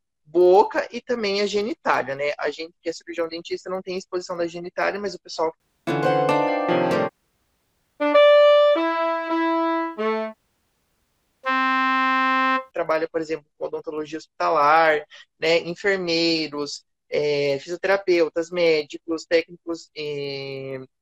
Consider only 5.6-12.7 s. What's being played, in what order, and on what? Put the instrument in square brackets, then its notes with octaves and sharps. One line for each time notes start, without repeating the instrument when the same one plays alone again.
[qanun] D3 C#4 F4 [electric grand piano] E3 [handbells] B4
[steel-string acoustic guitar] B4 C5 F#5 [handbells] C6 F#6
[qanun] D4 D#4 [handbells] D5 F5 [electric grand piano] D6 E7
[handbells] F5 G5 A5
[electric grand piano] C3 D#3 F3 [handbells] F4 C#5 G5
[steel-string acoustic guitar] A2 G3 A3 [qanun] G4 A#4 C5
[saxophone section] D4
D5
E4
E4
A3
[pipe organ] C4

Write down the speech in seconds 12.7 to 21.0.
trabalha, por exemplo, com odontologia hospitalar, né, enfermeiros, é, fisioterapeutas, médicos, técnicos é,